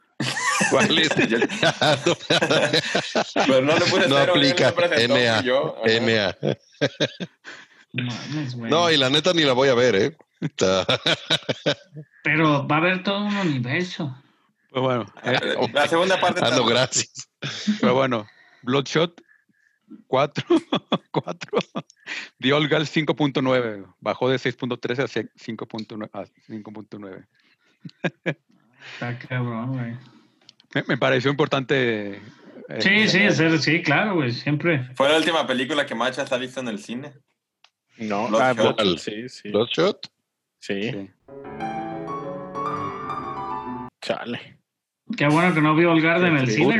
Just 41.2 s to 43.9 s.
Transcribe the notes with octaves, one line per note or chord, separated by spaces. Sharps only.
C#3
D2
E3 G5
E3
C#3
D3 C#6
F#3
F#3
D3 C#6
G2 D6
C#6
D3
C#2
D6
C#2 C#6
C#2 B5
C#2 A5
B2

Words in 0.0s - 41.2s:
¿Cuál es? Yo- Pero no le puse No cero, aplica. presentó, NA. yo. Mames. No, y la neta ni la voy a ver, ¿eh? Pero va a haber todo un universo. Pues bueno, eh, La segunda parte Ah, está- gracias. pero bueno, Bloodshot 4, 4. The Old Guard 5.9, bajó de 6.13 a 5.9. a 5.9. Está cabrón, güey. Me, me pareció importante. eh, Sí, sí, es- sí, claro, güey. Siempre. Fue la última película que Machas ha visto en el cine. No, Bloodshot. ah, Bloodshot, sí, sí. Bloodshot. Sí, sí.